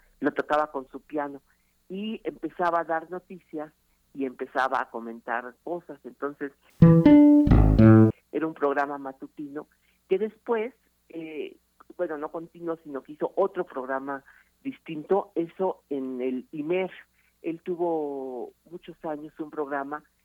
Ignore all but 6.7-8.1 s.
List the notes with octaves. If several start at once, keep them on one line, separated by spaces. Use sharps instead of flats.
E3
D4
D1 G#1
A2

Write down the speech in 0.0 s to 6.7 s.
lo tocaba con su piano y empezaba a dar noticias y empezaba a comentar cosas, entonces